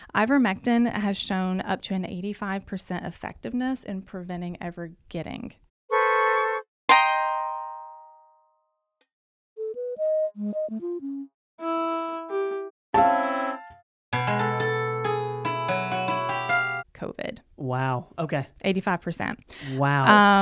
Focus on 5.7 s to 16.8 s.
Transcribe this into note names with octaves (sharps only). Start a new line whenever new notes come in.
A4 B4 C5 C#6
D#5 G5 A#5 C6
A4
B4
D#5
G#3
D#5
A3
F4
C#4
E4
G4
C4 C#4 E4 F5 A5
B2
G#3
A4
A4
G#4
E4
F#3
F#4
E4
G4
F5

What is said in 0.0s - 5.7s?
Ivermectin has shown up to an 85% effectiveness in preventing ever getting